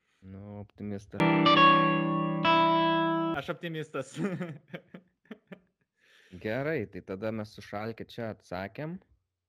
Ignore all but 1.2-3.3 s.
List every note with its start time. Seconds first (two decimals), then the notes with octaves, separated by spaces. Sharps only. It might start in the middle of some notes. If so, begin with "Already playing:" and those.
Already playing: E3 G3 D4 A#4
1.46 D5
1.57 C#5
2.45 E4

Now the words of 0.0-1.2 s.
Nu, optimistas.